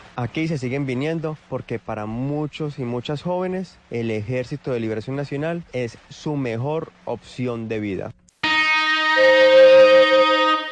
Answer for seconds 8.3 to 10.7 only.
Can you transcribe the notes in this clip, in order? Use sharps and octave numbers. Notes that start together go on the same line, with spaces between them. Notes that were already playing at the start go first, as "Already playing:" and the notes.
D#4
C5